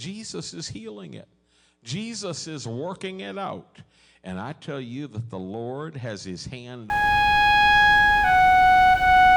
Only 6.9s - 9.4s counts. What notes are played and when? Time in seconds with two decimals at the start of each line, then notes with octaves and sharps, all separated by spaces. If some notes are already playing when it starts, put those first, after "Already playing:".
Already playing: G#5
8.24 F#5
8.95 F#5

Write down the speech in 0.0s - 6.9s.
Jesus is healing it. Jesus is working it out. And I tell you that the Lord has his hand